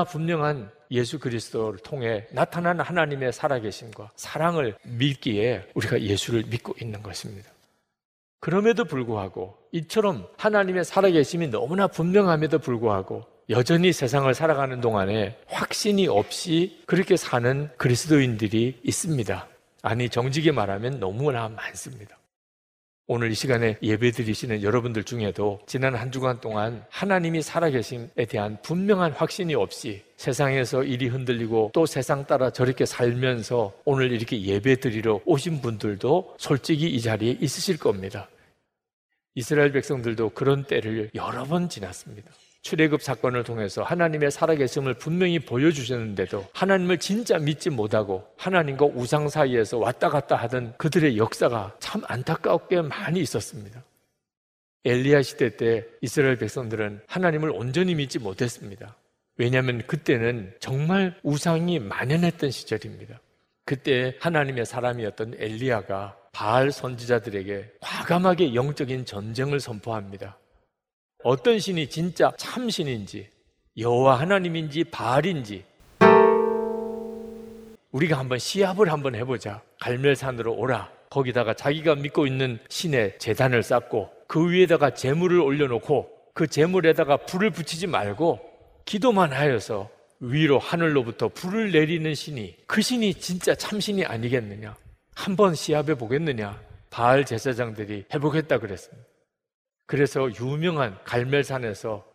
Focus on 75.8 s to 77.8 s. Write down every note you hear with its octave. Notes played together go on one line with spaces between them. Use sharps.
A3 G4 A4 A#4